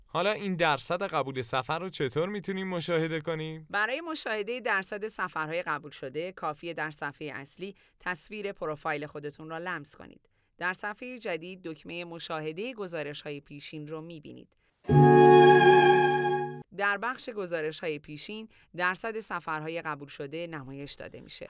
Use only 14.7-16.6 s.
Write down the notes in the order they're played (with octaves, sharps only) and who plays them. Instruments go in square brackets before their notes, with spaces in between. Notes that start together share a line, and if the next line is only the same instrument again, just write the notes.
[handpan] D3 B3 G#4 [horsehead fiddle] F#4 G#5